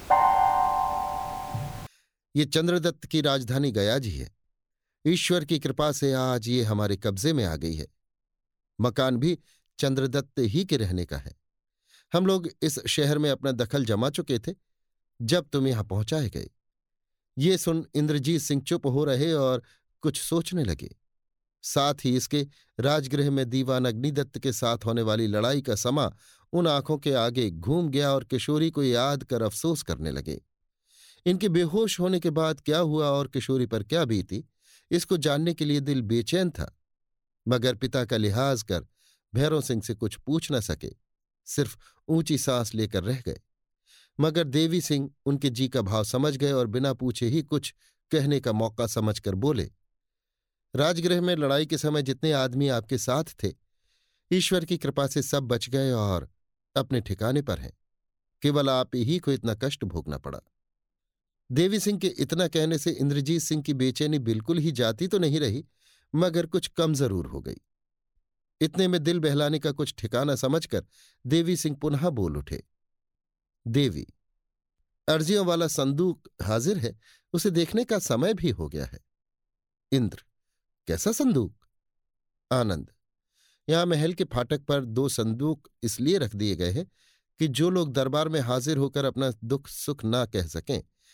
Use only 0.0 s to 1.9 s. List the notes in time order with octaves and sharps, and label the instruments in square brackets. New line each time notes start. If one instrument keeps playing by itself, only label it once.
[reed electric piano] D5 F#5 G5 A5 A#5 C6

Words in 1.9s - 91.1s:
ये चंद्रदत्त की राजधानी गया जी है। ईश्वर की कृपा से आज ये हमारे कब्जे में आ गई है। मकान भी चंद्रदत्त ही के रहने का है। हम लोग इस शहर में अपना दखल जमा चुके थे, जब तुम यहाँ पहुँचाए गए। ये सुन इंद्रजीत सिंह चुप हो रहे और कुछ सोचने लगे। साथ ही इसके राजगृह में दीवान अग्निदत्त के साथ होने वाली लड़ाई का समा उन आँखों के आगे घूम गया और किशोरी को याद कर अफसोस करने लगे। इनके बेहोश होने के बाद क्या हुआ और किशोरी पर क्या बीती? इसको जानने के लिए दिल बेचैन था, मगर पिता का लिहाज कर भैरव सिंह से कुछ पूछ न सके, सिर्फ़ ऊँची सांस लेकर रह गए। मगर देवी सिंह उनके जी का भाव समझ गए और बिना पूछे ही कुछ कहने का मौका समझकर बोले, राजगृह में लड़ाई के समय जितने आदमी आपके साथ थे, ईश्वर की कृपा से सब बच गए और अपने ठिकाने पर हैं। केवल आप ही को इतना कष्ट भोगना पड़ा। देवी सिंह के इतना कहने से इंद्रजीत सिंह की बेचैनी बिल्कुल ही जाती तो नहीं रही, मगर कुछ कम ज़रूर हो गई। इतने में दिल बहलाने का कुछ ठिकाना समझकर देवी सिंह पुनः बोल उठे। देवी, अर्जियों वाला संदूक हाजिर है, उसे देखने का समय भी हो गया है। इंद्र, कैसा संदूक? आनंद, यहाँ महल के फाटक पर दो संदूक इसलिए रख दिए गए हैं कि जो लोग दरबार में हाजिर होकर अपना दुख सुख ना कह सकें